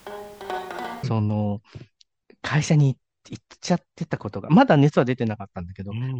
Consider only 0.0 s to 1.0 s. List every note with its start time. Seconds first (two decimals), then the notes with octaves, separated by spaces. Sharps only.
0.07 G#3
0.41 G3
0.50 F#3
0.71 F3
0.79 B3
0.85 A#3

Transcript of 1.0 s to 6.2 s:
その、会社に行っちゃってたことが、まだ熱は出てなかったんだけど、うん。